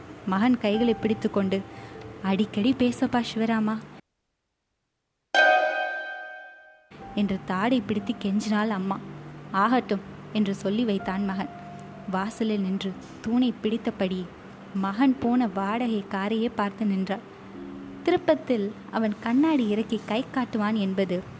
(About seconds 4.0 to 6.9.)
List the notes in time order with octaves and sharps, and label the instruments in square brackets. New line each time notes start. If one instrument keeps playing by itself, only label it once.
[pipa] D#5 F#5 G5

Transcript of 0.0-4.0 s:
மகன் கைகளை பிடித்து கொண்டு அடிக்கடி பேசப்பா சிவராமா